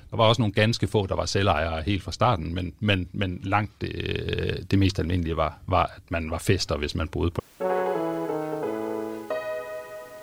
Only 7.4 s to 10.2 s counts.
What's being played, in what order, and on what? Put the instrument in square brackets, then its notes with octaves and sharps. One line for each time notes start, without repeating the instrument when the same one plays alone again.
[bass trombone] F#3 [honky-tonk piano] A4 C#5
[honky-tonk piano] G#4 B4
A4
G#4 B4
[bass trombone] E3 [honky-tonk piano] A4
[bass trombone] D#3 [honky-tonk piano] A4
[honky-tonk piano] A4
[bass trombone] A2 [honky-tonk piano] G#4 B4
[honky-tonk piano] B4 D#5